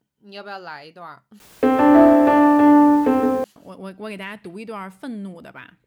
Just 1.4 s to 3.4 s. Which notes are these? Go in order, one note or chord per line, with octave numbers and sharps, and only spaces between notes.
C4
D4
E4
D4
D4
C4
C4